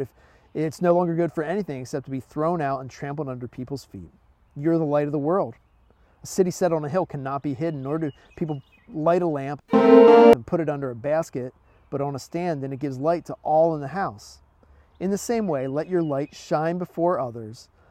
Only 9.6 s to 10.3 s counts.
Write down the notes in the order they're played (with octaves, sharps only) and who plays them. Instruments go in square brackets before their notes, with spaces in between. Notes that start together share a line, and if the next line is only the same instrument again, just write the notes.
[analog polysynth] A3 C4 [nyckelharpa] A#4
[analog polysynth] A#3 D4